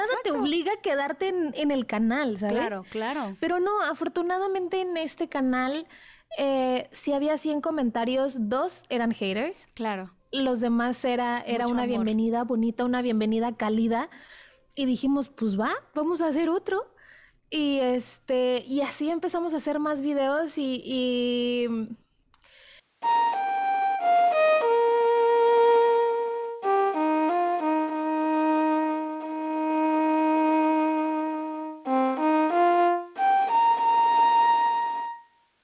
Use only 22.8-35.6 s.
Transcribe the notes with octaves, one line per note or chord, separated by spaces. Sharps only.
A#5
G5
F5
D#5
A#4
G4
D#4
F4
D#4
D#4
D#4
C4
D#4
F4
G5
A#5
A#5